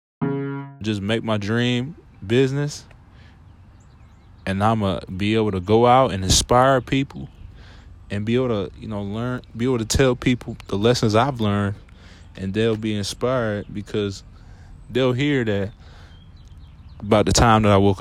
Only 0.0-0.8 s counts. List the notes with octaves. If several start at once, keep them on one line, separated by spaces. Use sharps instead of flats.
C#3